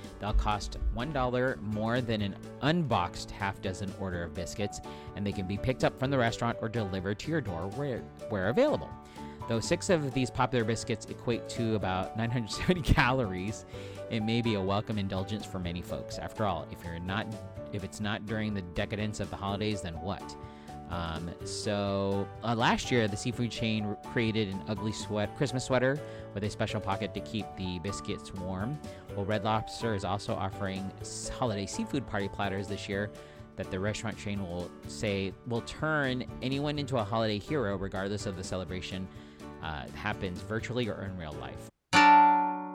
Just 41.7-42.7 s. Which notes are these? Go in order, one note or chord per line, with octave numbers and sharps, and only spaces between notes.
F#3 D4 A#4 A5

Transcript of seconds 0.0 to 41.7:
They'll cost $1 more than an unboxed half dozen order of biscuits, and they can be picked up from the restaurant or delivered to your door where, where available. Though six of these popular biscuits equate to about 970 calories, it may be a welcome indulgence for many folks. After all, if you're not if it's not during the decadence of the holidays, then what? Um, so uh, last year, the seafood chain created an ugly sweat Christmas sweater with a special pocket to keep the biscuits warm. Well, Red Lobster is also offering holiday seafood party platters this year that the restaurant chain will say will turn anyone into a holiday hero regardless of the celebration uh, happens virtually or in real life.